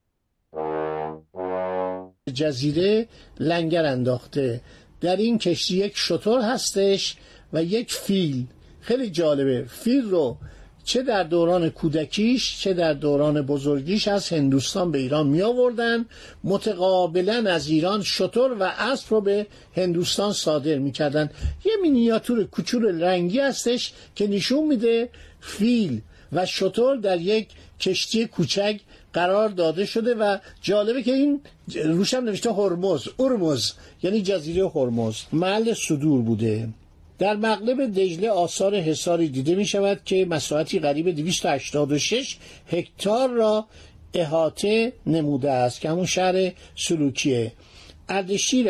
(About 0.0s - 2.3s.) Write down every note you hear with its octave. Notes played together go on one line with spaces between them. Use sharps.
D#2
F#2